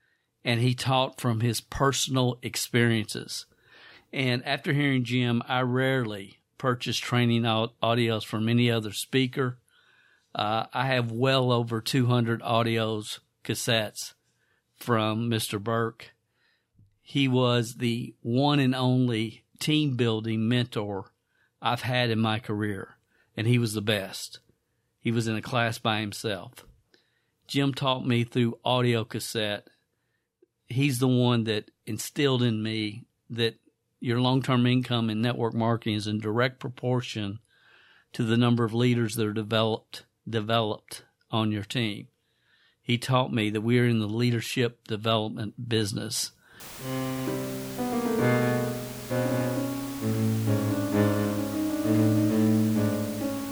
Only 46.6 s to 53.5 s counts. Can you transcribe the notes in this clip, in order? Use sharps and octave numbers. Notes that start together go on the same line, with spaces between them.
C3
G3
B3
A#3
A3
B2 G#3
B2 C4
C#4
C#4
C#4
A2
G#2 C#4
D4
G#2 D4
C#4
D#4
D4
A2 D#4
D4
D#4
A2 D#4
G#2 D4
C#4